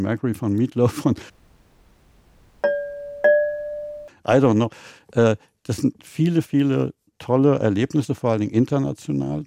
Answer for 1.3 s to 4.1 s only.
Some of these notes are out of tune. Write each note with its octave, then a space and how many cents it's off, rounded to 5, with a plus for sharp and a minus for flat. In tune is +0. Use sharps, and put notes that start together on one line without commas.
D5 -35
D5 +15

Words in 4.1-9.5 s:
I don't know. Äh, das sind viele, viele tolle Erlebnisse, vor allen Dingen international.